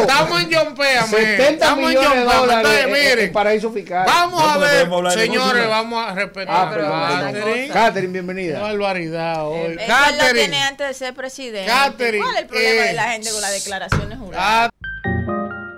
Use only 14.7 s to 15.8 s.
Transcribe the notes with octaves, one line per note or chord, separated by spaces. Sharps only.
G#1 G6
F2 A#2 F#3 G4 G5 A#6
G#3 F4 D5 D#6
F6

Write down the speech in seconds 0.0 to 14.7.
Estamos en John Péame. 70 Estamos en millones John de Péame. dólares miren, paraíso fiscal. Vamos a ver, señores, vamos a respetar Ah, a Catherine. Catherine, bienvenida. Qué barbaridad hoy. Él ya lo Catherine. tiene antes de ser presidente. Catherine, ¿Cuál es el problema eh, de la gente con las declaraciones juradas?